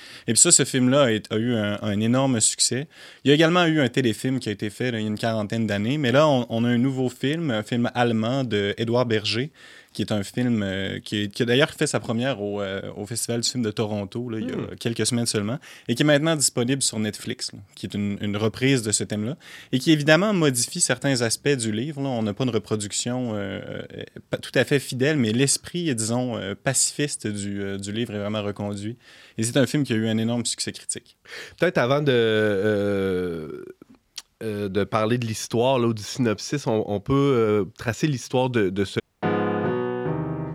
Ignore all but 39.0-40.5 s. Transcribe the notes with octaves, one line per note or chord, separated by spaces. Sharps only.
G#2 F3 G#3 B3
B2 F#3 B3
E2 C3 D#3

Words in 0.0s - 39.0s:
Et puis ça, ce film-là a, a eu un, un énorme succès. Il y a également eu un téléfilm qui a été fait là, il y a une quarantaine d'années, mais là, on, on a un nouveau film, un film allemand de Édouard Berger, qui est un film euh, qui, a d'ailleurs fait sa première au, euh, au Festival du film de Toronto, là, il y a Hmm. quelques semaines seulement, et qui est maintenant disponible sur Netflix, là, qui est une, une reprise de ce thème-là, et qui évidemment modifie certains aspects du livre. là. On n'a pas une reproduction euh, pas tout à fait fidèle, mais l'esprit, disons, euh, pacifiste du, euh, du livre est vraiment reconduit. Et c'est un film qui a eu un énorme succès critique. Peut-être avant de, euh, de parler de l'histoire ou du synopsis, on, peut euh, tracer l'histoire de, ce